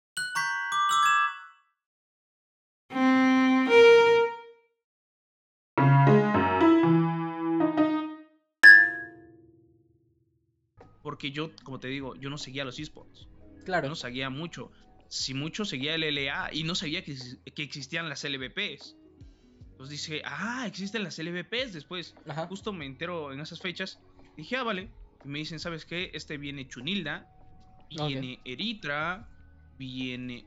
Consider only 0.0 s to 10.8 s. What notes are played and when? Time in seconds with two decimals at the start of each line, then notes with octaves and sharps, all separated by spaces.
0.17 F#6 F#7
0.35 A#5 C#6 G6 B6
0.72 D6
0.89 D6 E6 F#7
1.03 G#6 E7
2.93 C4
3.69 A#4
5.78 C#3
6.07 G#3
6.34 F#2
6.61 E4
6.83 E3
7.60 D#4
7.77 D#4
8.63 G#6 A6